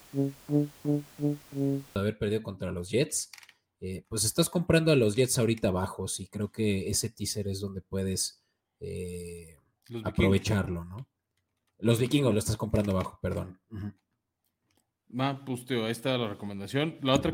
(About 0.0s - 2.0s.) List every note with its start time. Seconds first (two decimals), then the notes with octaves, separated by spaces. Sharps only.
0.15 C#3
0.50 D3
0.85 D3
1.20 D3
1.55 C#3